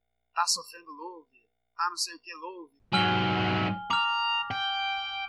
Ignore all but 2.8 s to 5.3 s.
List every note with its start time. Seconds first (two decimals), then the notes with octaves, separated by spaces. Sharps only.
2.93 G#2 F#3 G#5 F6 G7
3.90 A#5 D6 F6
4.51 G5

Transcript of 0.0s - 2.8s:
Tá sofrendo louve. Tá não sei o que louve.